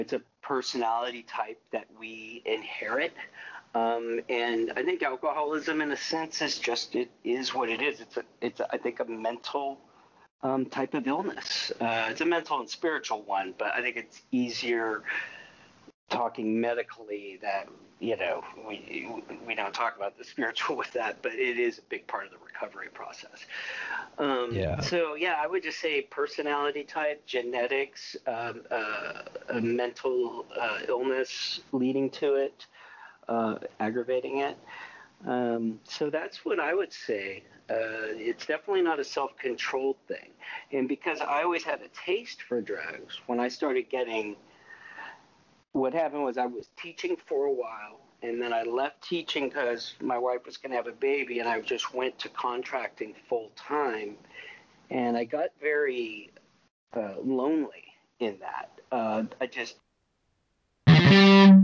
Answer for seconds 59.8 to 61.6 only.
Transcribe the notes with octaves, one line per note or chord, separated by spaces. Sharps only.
E2
D#3
F3
C#3
G3